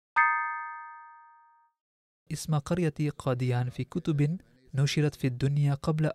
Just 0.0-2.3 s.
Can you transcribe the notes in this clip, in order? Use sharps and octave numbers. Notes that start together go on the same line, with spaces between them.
A#5 D#6 G6 A6 C7 C#7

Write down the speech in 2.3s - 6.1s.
اسم قرية قاديان في كتب نشرت في الدنيا قبل